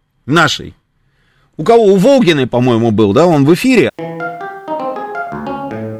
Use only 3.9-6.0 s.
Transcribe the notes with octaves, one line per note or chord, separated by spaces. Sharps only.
E3
F5
G4
D#4
C4
G#4
F5
D2
C#4
A2